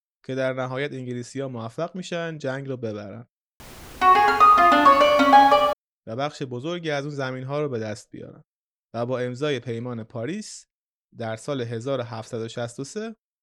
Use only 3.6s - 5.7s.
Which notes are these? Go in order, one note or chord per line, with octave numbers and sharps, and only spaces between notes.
F#4
G#4
F6
D#6
F4
D4
C#5
D5
C#4
G#5
D5